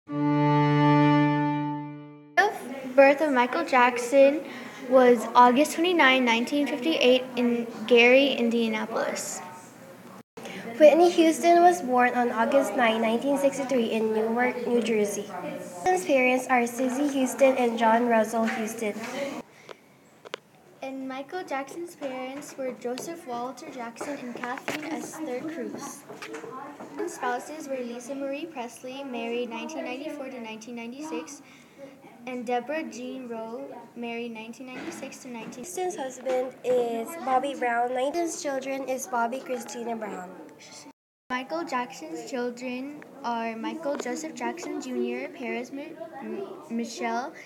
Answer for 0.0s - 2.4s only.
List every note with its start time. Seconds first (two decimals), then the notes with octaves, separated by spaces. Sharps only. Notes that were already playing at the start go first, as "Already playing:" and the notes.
0.12 D3 D4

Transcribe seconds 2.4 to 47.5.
of birth of Michael Jackson was August 29, 1958, in Gary, Indianapolis. Whitney Houston was born on August 9, 1963, in Newark, New Jersey. Houston's parents are Susie Houston and John Russell Houston. And Michael Jackson's parents were Joseph Walter Jackson and Kathleen Esther Cruz. His spouses were Lisa Marie Presley, married 1994 to 1996, and Deborah Jean Rowe, married 1996 to 19. Houston's husband is Bobby Brown. Houston's children is Bobbi Kristina Brown. Michael Jackson's children are Michael Joseph Jackson Jr., Paris M- M- Michelle,